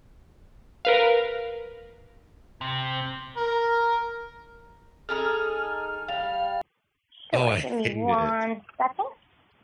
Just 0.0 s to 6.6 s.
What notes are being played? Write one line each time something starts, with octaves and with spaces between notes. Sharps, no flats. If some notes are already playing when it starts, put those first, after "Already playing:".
A#4 B4 F5
C3
A#4
D#4 G#4 A4 F6
G3 F5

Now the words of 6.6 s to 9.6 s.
Oh, I Give me hated it. one second.